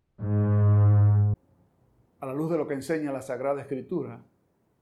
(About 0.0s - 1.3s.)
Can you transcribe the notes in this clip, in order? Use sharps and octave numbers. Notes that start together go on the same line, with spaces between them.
G#2